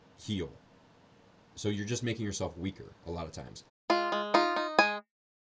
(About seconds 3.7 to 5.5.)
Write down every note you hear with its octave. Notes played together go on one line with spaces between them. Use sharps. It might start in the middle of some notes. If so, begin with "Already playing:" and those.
G#3 F4
G#3
D#4 F4
D#4
G#3 G#5